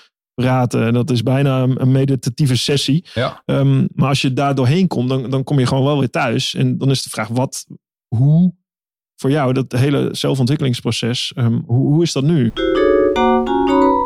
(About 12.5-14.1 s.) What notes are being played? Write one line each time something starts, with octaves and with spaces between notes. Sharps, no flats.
E4 F#4 G4 C5
D4 D#4 F#4 G#4 A4 C#5
A#3 F#4 C5 F#5 A#5 D6
C#4 F4 F#4 G#5 A#5
C#4 D#4 F#4 C#5 A#5 B5
B4 A#5 B5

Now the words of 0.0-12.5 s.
praten. En dat is bijna een meditatieve sessie. ja. Ehm, maar als je daar doorheen komt, dan, dan kom je gewoon wel weer thuis. En dan is de vraag, wat, hoe voor jou, dat hele zelfontwikkelingsproces, ehm, hoe, hoe is dat nu?